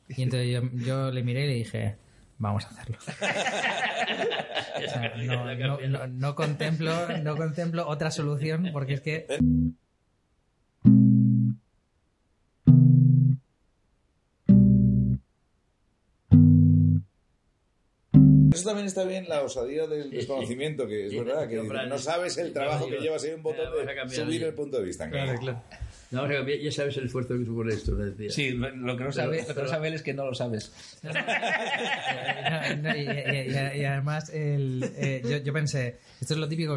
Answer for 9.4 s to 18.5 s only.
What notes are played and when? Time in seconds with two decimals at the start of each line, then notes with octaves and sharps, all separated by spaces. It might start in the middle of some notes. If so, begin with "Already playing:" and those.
Already playing: D#2 D#3 B3
10.85 B2 G#3 C4
12.67 C3 D#3 B3
14.49 C2 B2 G3
16.31 G2 D#3 B3
18.14 D2 D3 G3 C4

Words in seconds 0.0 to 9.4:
Y entonces yo, yo le miré y le dije, vamos a hacerlo. O sea, no, no- no- no contemplo, no contemplo otra solución porque es que En